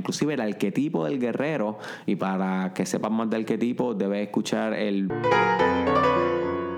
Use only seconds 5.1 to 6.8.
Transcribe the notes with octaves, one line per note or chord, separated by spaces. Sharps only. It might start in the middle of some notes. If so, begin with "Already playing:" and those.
Already playing: A#2 D3
B4
F#3 G#4 A#4
F2 A4 B4
D3 C#5
D5
B4 C#5
F3
F#2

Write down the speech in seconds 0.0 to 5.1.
Inclusive el arquetipo del guerrero, y para que sepas más del arquetipo, debes escuchar el